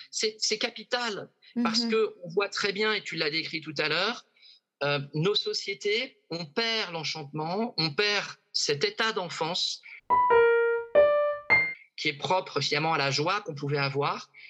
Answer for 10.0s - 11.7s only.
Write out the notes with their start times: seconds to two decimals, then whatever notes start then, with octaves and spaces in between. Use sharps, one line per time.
10.10 B5
10.30 A#4
10.95 D5
11.50 C7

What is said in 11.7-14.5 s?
qui est propre finalement à la joie qu'on pouvait avoir.